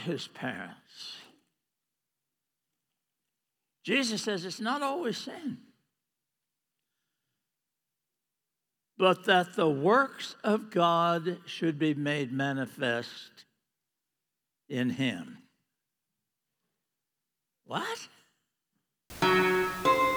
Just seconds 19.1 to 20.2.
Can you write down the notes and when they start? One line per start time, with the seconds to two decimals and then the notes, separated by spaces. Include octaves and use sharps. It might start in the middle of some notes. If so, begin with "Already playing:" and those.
19.22 F#3
19.85 C5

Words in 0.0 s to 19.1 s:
his parents. Jesus says it's not always sin. but that the works of God should be made manifest in him. What?